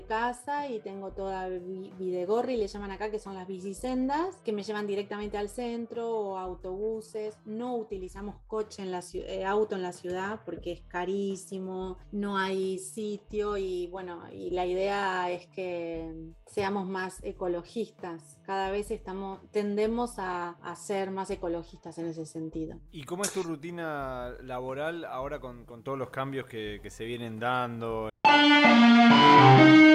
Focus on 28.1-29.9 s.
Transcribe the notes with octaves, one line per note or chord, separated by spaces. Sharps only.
D5 A5
A#3
D3 B5
C3
D#4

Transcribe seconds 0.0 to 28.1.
casa y tengo toda Videgorri, le llaman acá, que son las bicisendas, que me llevan directamente al centro o autobuses. No utilizamos coche en la auto en la ciudad porque es carísimo, no hay sitio y bueno, y la idea es que seamos más ecologistas. Cada vez estamos, tendemos a, ser más ecologistas en ese sentido. ¿Y cómo es tu rutina laboral ahora con, todos los cambios que, se vienen dando,